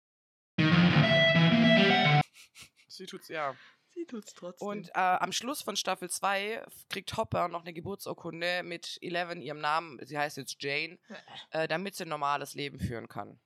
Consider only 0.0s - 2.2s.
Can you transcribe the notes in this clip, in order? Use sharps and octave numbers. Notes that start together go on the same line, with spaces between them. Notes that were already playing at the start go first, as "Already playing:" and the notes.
D#3
F2
D2
E5
E3
A#3
E5
G3
F#5
D3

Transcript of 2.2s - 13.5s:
sie tut's, ja. Sie tut's trotzdem. Und äh, am Schluss von Staffel 2 kriegt Hopper noch eine Geburtsurkunde mit Eleven, ihrem Namen. Sie heißt jetzt Jane, äh, damit sie ein normales Leben führen kann.